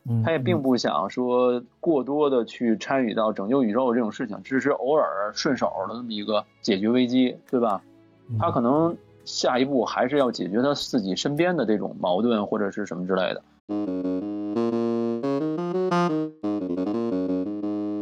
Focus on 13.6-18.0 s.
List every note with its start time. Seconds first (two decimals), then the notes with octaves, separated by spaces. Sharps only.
13.69 G#2
13.86 F#2
14.03 F#2
14.20 G#2
14.55 A#2
14.71 A#2
15.23 C#3
15.40 D#3
15.57 F3
15.73 F#3
15.91 F3
16.08 D#3
16.43 G#2
16.60 F#2
16.68 F2
16.76 F#2
16.86 G#2
16.93 A#2
17.11 F#2
17.28 F#2
17.45 G#2
17.62 G#2